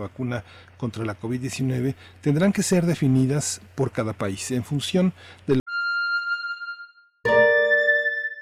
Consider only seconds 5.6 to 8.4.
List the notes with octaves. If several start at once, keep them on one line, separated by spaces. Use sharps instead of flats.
F6
A#4 D5 A6